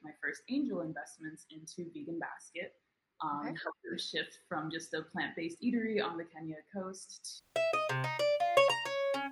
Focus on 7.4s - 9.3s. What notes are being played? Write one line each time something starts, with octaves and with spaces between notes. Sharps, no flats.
E5
D#5
C3
D#4
D5
F4
C#5
A#5
C#5
C#4